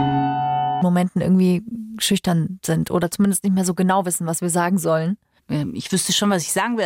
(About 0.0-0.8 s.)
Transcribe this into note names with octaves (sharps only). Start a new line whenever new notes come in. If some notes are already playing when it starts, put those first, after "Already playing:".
Already playing: C#3 F#5 A5